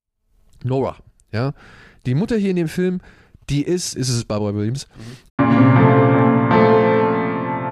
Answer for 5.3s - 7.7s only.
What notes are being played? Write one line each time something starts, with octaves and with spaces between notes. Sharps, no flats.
A#2 C#3
C#3
C3
F3 A3
A#2
F3 A3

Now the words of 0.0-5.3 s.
Nora, ja, die Mutter hier in dem Film, die ist, ist es Barbara Williams,